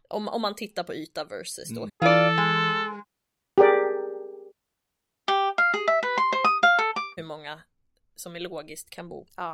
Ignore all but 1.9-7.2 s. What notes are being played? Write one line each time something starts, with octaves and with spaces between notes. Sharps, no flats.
E3 F4 A4 D5
G#3
G4 G#4 A#4 D5
G4
F5
G#4
E5
B4
C6
C5
D#6
F5
A4
D6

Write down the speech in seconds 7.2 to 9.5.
hur många som är logiskt kan bo Ja.